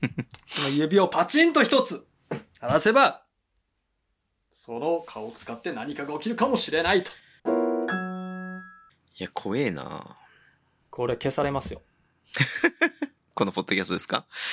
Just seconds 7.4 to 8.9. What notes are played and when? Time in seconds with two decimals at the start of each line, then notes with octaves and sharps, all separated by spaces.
7.45 B3 E4 F4 A#4 C#5
7.88 F#3 E6 G#6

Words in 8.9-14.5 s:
いや、怖えなこれ消されますよ。このポッドキャストですか？